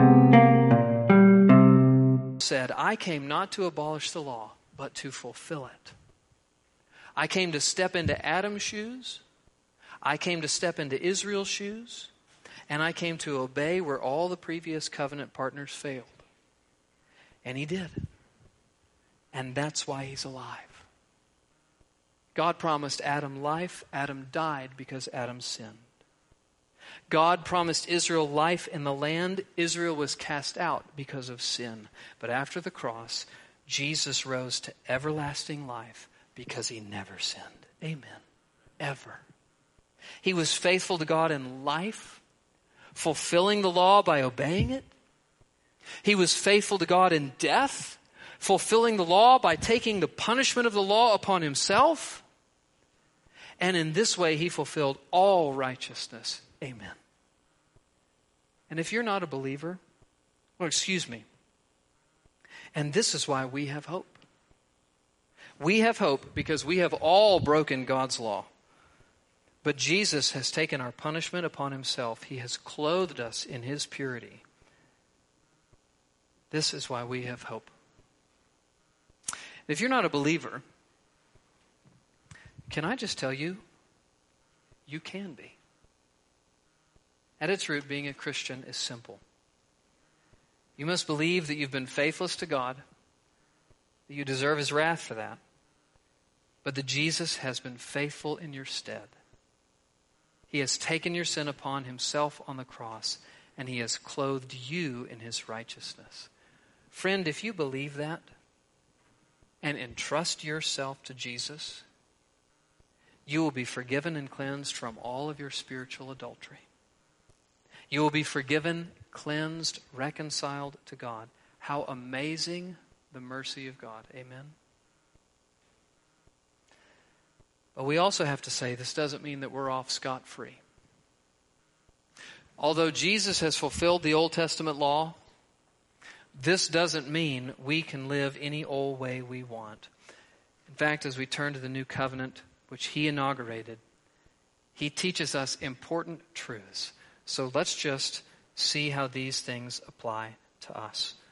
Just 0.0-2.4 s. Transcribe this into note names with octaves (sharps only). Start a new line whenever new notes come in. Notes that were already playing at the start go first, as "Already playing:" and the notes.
Already playing: C3 G#3 B3
A#3
A#2
G3
C3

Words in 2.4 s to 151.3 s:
said, I came not to abolish the law, but to fulfill it. I came to step into Adam's shoes. I came to step into Israel's shoes. And I came to obey where all the previous covenant partners failed. And he did. And that's why he's alive. God promised Adam life. Adam died because Adam sinned. God promised Israel life in the land. Israel was cast out because of sin. But after the cross, Jesus rose to everlasting life because he never sinned. Amen. Ever. He was faithful to God in life, fulfilling the law by obeying it. He was faithful to God in death, fulfilling the law by taking the punishment of the law upon himself. And in this way, he fulfilled all righteousness. Amen. And if you're not a believer, well, excuse me. And this is why we have hope. We have hope because we have all broken God's law. But Jesus has taken our punishment upon himself. He has clothed us in his purity. This is why we have hope. If you're not a believer, can I just tell you, you can be. At its root, being a Christian is simple. You must believe that you've been faithless to God, that you deserve His wrath for that, but that Jesus has been faithful in your stead. He has taken your sin upon Himself on the cross, and He has clothed you in His righteousness. Friend, if you believe that and entrust yourself to Jesus, you will be forgiven and cleansed from all of your spiritual adultery. You will be forgiven, cleansed, reconciled to God. How amazing the mercy of God. Amen. But we also have to say this doesn't mean that we're off scot free. Although Jesus has fulfilled the Old Testament law, this doesn't mean we can live any old way we want. In fact, as we turn to the new covenant, which he inaugurated, he teaches us important truths. So let's just see how these things apply to us.